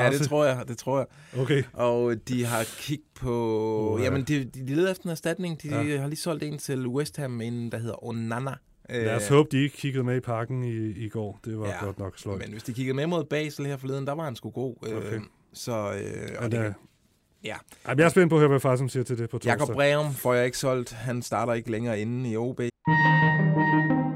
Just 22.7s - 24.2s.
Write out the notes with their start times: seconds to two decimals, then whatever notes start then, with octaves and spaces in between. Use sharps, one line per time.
22.87 D#3 A#5
23.05 C4
23.22 D#3
23.39 G3
23.56 D#3 A#5
23.73 D#3
23.90 C4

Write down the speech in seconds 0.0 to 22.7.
Ja, det tror jeg, det tror jeg. Okay. Og de har kigget på... Uha. Jamen, de, de, de leder efter en erstatning. De Ja. har lige solgt en til West Ham, en der hedder Onana. Lad os håbe, de ikke kiggede med i parken i, i går. Det var Ja, godt nok sløjt. Men hvis de kiggede med mod Basel her forleden, der var han sgu god. Øh, Okay. Så... Øh, og det, det, ja. Ej, jeg er spændt på at høre, hvad far som siger til det på torsdag. Jakob Breum får jeg ikke solgt. Han starter ikke længere inde i OB.